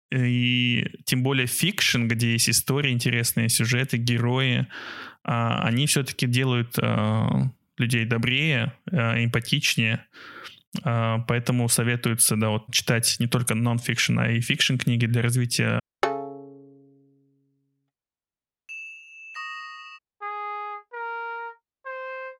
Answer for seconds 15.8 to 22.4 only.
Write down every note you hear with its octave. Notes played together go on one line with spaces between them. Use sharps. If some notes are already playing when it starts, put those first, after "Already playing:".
C#3 A4
E7 F7
C#6 D#6 A#6 E7
G#4
A#4
C5